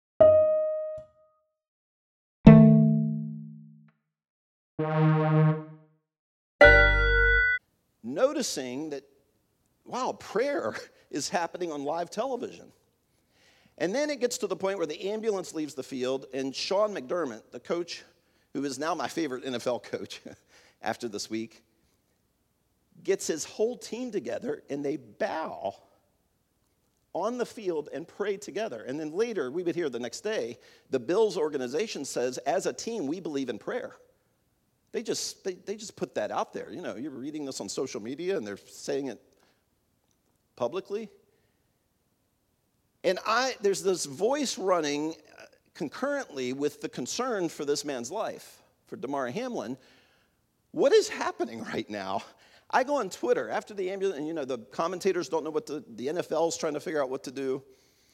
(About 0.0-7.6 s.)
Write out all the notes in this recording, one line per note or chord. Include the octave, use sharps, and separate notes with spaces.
D#5
D#3 A3
D#3
G1 A#4 D5 G5 F6 F#6 B6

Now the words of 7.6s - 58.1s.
noticing that, wow, prayer is happening on live television. And then it gets to the point where the ambulance leaves the field, and Sean McDermott, the coach who is now my favorite NFL coach after this week, gets his whole team together and they bow on the field and pray together. And then later, we would hear the next day, the Bills organization says, as a team, we believe in prayer. They just, they, they just put that out there. You know, you're reading this on social media and they're saying it publicly. And I, there's this voice running uh, concurrently with the concern for this man's life, for Damar Hamlin. What is happening right now? I go on Twitter after the ambulance, and you know, the commentators don't know what to, the NFL's trying to figure out what to do.